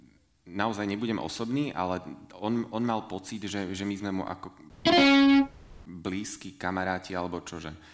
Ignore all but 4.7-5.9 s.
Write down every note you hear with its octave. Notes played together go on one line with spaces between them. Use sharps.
E4
F4
C#4